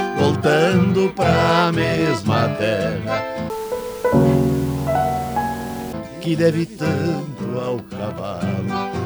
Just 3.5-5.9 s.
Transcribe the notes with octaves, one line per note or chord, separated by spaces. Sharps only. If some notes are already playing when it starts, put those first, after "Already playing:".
Already playing: A4
B4
B4
D#2 C#3 F#3 C#5
E5
F#5
G#5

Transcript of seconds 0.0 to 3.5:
voltando pra mesma terra